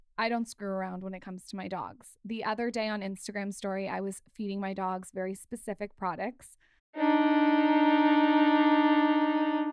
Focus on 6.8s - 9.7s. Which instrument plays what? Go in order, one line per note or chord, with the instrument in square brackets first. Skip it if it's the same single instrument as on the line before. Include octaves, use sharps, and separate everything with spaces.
[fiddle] D4 D#4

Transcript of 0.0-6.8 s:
I don't screw around when it comes to my dogs. The other day on Instagram story, I was feeding my dogs very specific products,